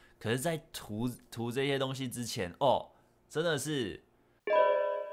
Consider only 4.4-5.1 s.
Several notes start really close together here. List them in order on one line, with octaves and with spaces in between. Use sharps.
G#4 D#5 B5 D5 C5